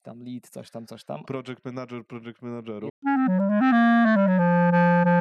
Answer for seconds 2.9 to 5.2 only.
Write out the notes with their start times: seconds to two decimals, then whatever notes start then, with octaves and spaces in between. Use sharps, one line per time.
3.05 C#4
3.16 C4
3.28 F#3
3.39 G3
3.49 G#3
3.61 C4
3.72 A#3
4.05 A3
4.16 G3
4.27 F#3
4.39 F3
4.72 F3
5.05 F3